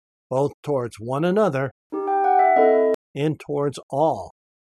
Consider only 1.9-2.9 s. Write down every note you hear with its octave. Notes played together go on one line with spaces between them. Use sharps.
D#4 G4
G5
F#5
E5
C4 E4 A4 D#5